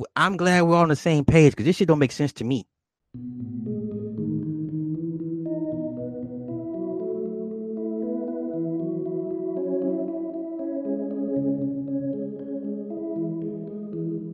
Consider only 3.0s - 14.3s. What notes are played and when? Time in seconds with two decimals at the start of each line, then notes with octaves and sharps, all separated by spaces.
3.14 B2
3.40 A2
3.66 G#3
3.92 A2
4.18 D#3
4.43 D#3
4.69 D#3
4.95 E3
5.20 E3
5.46 D#4
5.72 B2
5.97 B3
6.23 B2
6.48 E4
6.74 F#3
7.00 A3
7.26 A3
7.51 A3
7.77 E4
8.02 B3
8.28 E4
8.54 E3
8.80 F#3
9.06 E4
9.31 F#3
9.57 C#4
9.82 E4
10.08 E4
10.34 E4
10.59 C#4
10.85 G#3
11.11 C#4
11.36 C#3
11.62 C#3
11.88 C#4
12.13 G#3
12.39 C#4
12.65 G#3
12.90 E4
13.16 E3
13.42 G#3
13.68 G#3
13.93 E3